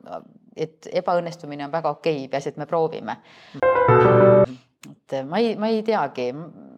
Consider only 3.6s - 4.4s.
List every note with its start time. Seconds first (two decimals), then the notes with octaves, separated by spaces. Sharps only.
3.63 C5
3.75 B4
3.88 B2 A4
4.05 G3
4.20 G3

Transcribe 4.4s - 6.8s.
-hmm. et ma ei, ma ei teagi.